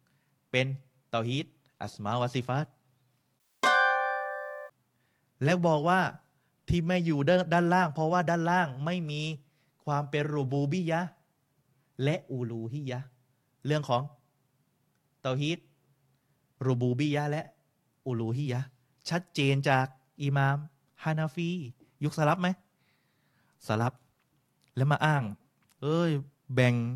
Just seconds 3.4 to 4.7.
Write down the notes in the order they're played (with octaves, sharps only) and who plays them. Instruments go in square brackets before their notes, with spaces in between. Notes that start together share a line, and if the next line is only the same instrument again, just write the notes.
[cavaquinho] C5 D5 F#5 G5